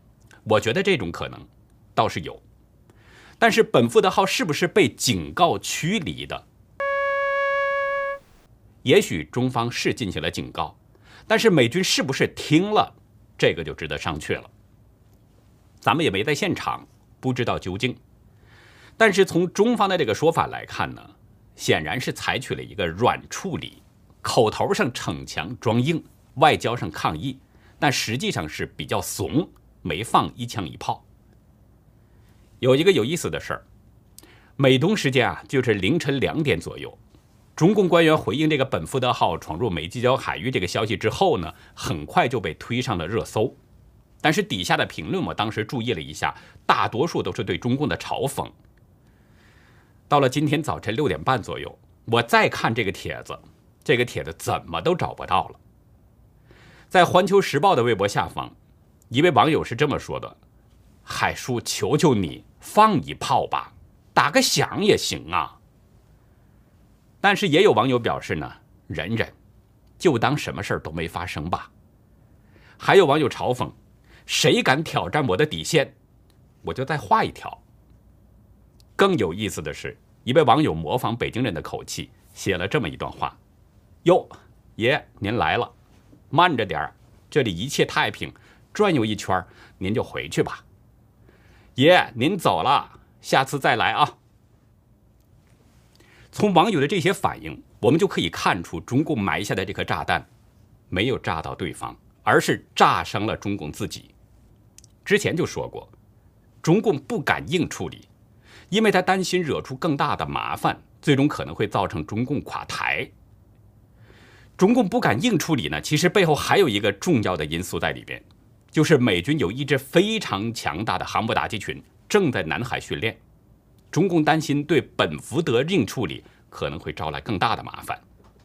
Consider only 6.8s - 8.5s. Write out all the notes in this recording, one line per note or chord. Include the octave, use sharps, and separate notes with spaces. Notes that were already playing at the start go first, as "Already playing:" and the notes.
Already playing: C#5